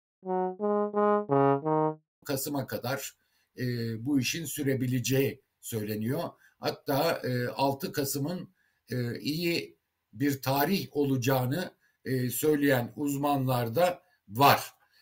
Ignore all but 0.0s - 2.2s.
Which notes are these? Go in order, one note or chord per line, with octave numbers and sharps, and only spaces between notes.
F#3
G#3
G#3
C#3
D#3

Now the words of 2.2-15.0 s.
Kasım'a kadar e, bu işin sürebileceği söyleniyor. Hatta e, 6 Kasım'ın e, iyi bir tarih olacağını e, söyleyen uzmanlar da var.